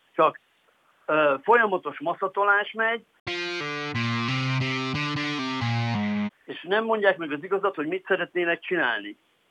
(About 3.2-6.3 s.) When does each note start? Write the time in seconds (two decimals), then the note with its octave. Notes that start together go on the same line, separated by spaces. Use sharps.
3.28 F3
3.61 D3
3.95 A#2
4.28 C3
4.61 C3
4.95 D3
5.17 D3
5.39 C3
5.62 A#2
5.95 G#2